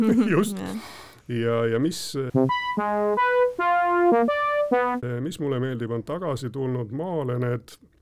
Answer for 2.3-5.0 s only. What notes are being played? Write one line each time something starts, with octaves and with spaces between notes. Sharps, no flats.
C3
B5
G#3
B4
F4
A#3
D5
B3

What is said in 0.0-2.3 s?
just ja, ja mis,